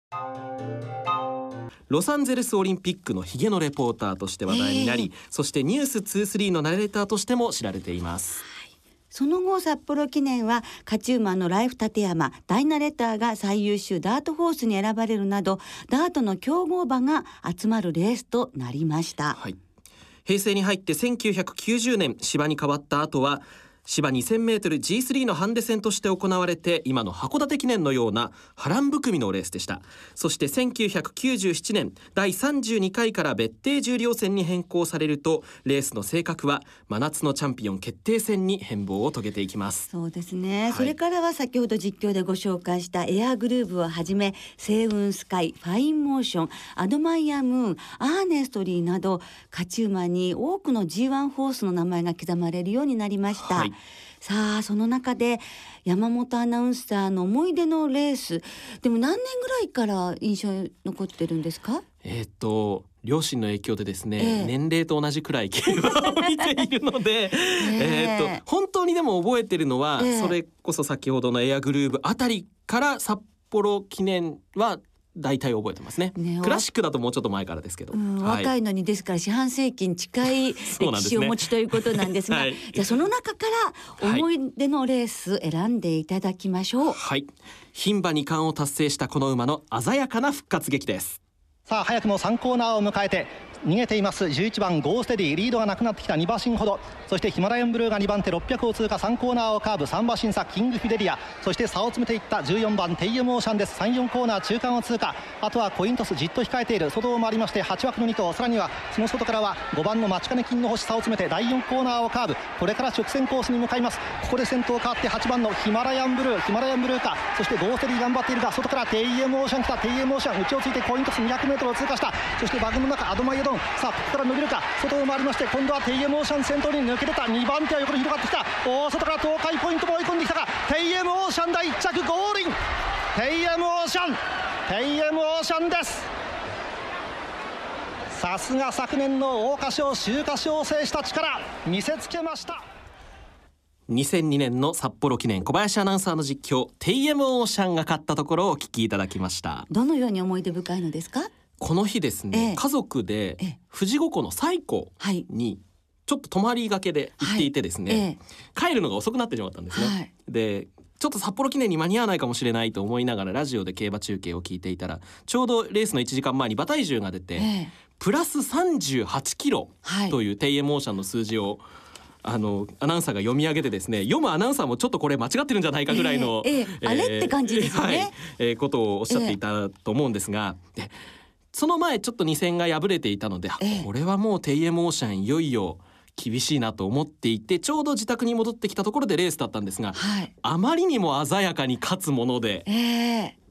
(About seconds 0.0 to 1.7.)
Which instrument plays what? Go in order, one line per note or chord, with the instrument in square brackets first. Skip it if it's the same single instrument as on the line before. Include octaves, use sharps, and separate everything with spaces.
[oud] C3 [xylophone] F5 A5 C6 D#6
[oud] C3
A#2 D3
C3 D#3
[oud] C3 [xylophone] F5 A5 C6 D#6
[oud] A#2